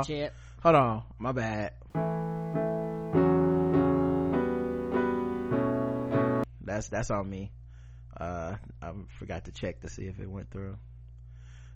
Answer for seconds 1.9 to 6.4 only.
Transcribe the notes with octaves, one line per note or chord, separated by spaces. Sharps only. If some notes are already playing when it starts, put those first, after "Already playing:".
E3 A3 E4
E3 A3 E4
E2 C#3 F#3 C#4 F#4
E2 C#3 F#3 C#4 F#4
G3 B3 F#4 B4
G3 B3 F#4 B4
B2 A3 C#4 E4
B2 A3 C#4 E4